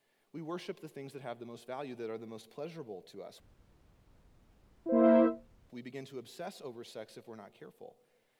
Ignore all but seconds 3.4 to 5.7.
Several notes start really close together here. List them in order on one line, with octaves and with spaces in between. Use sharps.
E4 C5 A#3 E5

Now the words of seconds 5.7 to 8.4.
We begin to obsess over sex if we're not careful.